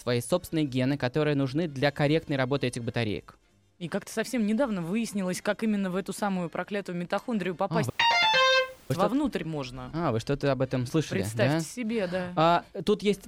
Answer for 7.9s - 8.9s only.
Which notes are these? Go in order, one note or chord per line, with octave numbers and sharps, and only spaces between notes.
A#5
F5
A5
C5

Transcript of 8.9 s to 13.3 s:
что- вовнутрь можно. А, вы что-то об этом слышали, Представьте да? себе, да. А, тут есть